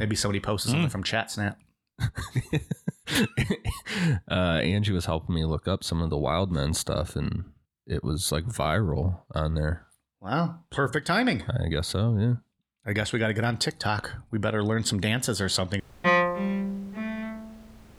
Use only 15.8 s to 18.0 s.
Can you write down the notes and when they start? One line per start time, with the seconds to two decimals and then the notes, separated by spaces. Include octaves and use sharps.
16.05 F3
16.35 G3
16.94 A3